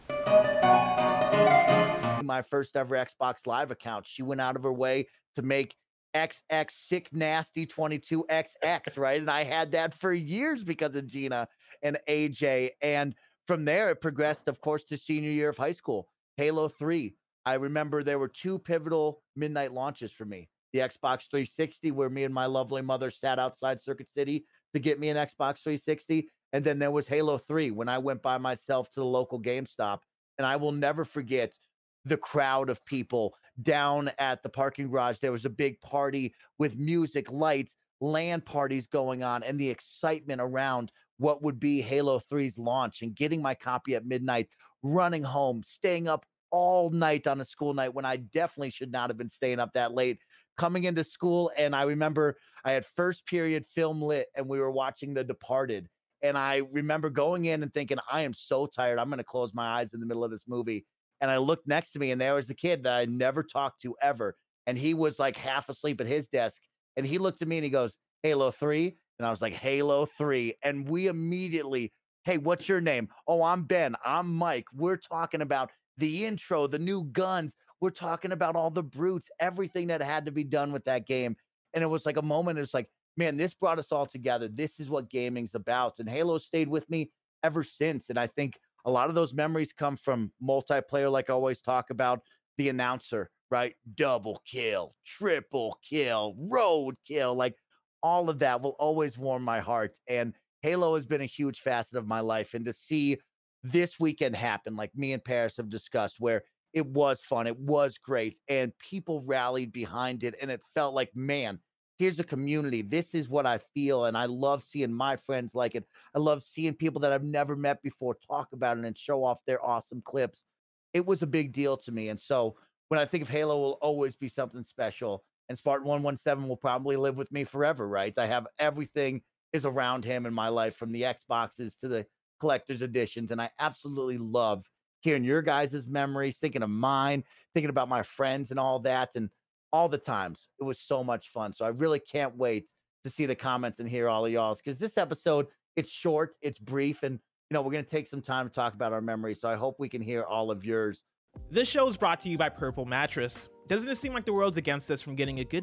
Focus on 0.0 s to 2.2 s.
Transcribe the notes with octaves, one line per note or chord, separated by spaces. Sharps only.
D5
B2 G#3 D#5
D5
B2 F#3 F#5
G#5
F#5
B2 F#3 D#5
D5
D#5
D3 F3 G#3 D#5
F#5
F5
D3 F3 G#3 D#5
A#2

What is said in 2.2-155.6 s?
my first ever Xbox Live account. She went out of her way to make XX sick nasty 22XX, right? And I had that for years because of Gina and AJ. And from there, it progressed, of course, to senior year of high school. Halo 3. I remember there were two pivotal midnight launches for me. The Xbox 360, where me and my lovely mother sat outside Circuit City to get me an Xbox 360. And then there was Halo 3 when I went by myself to the local GameStop. And I will never forget the crowd of people down at the parking garage. There was a big party with music, lights, land parties going on, and the excitement around what would be Halo 3's launch and getting my copy at midnight, running home, staying up all night on a school night when I definitely should not have been staying up that late. Coming into school, and I remember I had first period film lit, and we were watching The Departed. And I remember going in and thinking, I am so tired. I'm going to close my eyes in the middle of this movie and I looked next to me, and there was a kid that I never talked to ever. And he was like half asleep at his desk. And he looked at me and he goes, Halo 3. And I was like, Halo 3. And we immediately, hey, what's your name? Oh, I'm Ben. I'm Mike. We're talking about the intro, the new guns. We're talking about all the brutes, everything that had to be done with that game. And it was like a moment, it's like, man, this brought us all together. This is what gaming's about. And Halo stayed with me ever since. And I think a lot of those memories come from multiplayer, like I always talk about the announcer, right? Double kill, triple kill, road kill. Like all of that will always warm my heart. And Halo has been a huge facet of my life. And to see this weekend happen, like me and Parris have discussed, where it was fun, it was great, and people rallied behind it. And it felt like, man, here's a community. This is what I feel. And I love seeing my friends like it. I love seeing people that I've never met before talk about it and show off their awesome clips. It was a big deal to me. And so when I think of Halo, will always be something special. And Spartan 117 will probably live with me forever, right? I have everything is around him in my life from the Xboxes to the collector's editions. And I absolutely love hearing your guys' memories, thinking of mine, thinking about my friends and all that, and all the times. It was so much fun. So I really can't wait to see the comments and hear all of y'all's because this episode it's short, it's brief, and you know we're gonna take some time to talk about our memories. So I hope we can hear all of yours. This show is brought to you by Purple Mattress. Doesn't it seem like the world's against us from getting a good